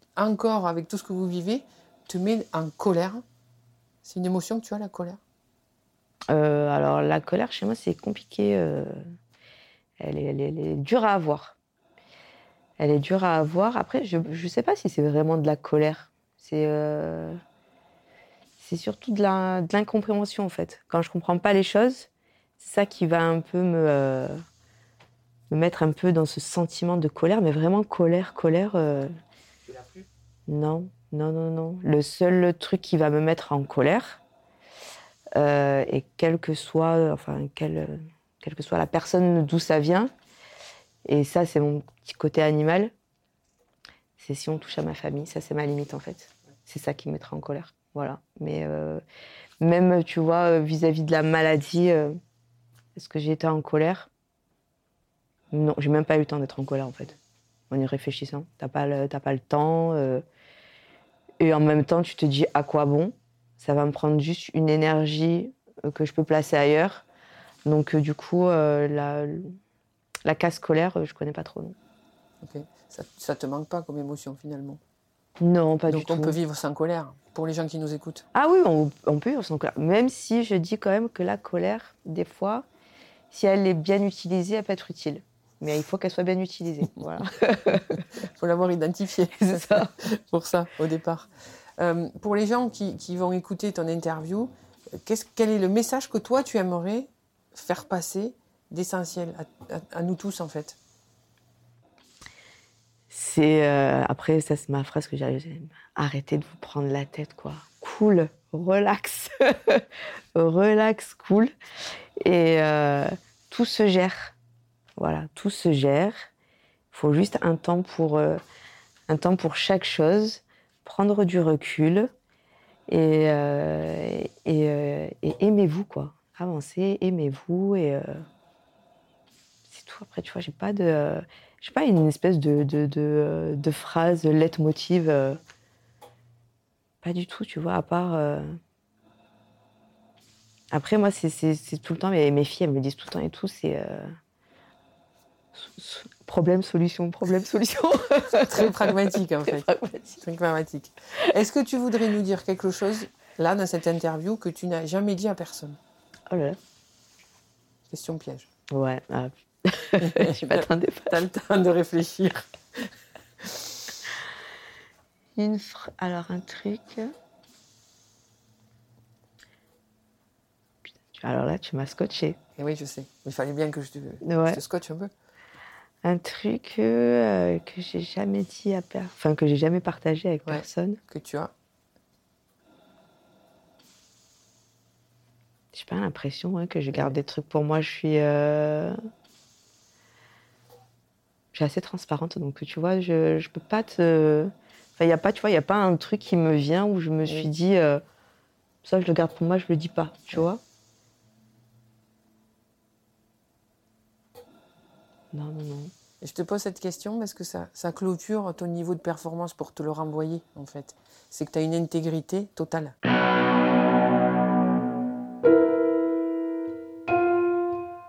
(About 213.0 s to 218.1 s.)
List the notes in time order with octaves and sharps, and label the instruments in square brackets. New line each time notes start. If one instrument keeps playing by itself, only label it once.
[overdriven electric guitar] B1 B2
[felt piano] E4 A#4 B4
F4 F5 D#7